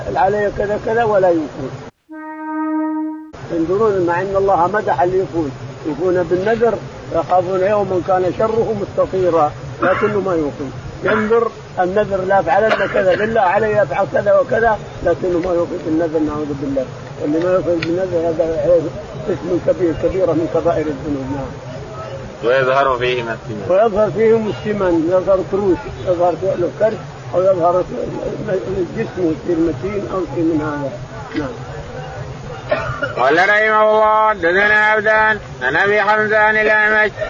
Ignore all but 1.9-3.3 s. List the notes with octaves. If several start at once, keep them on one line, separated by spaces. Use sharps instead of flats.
D#4